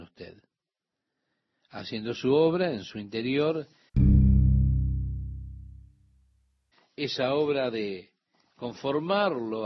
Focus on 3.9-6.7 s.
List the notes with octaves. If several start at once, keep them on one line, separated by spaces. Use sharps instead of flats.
C2 G2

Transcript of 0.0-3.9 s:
usted, haciendo su obra en su interior,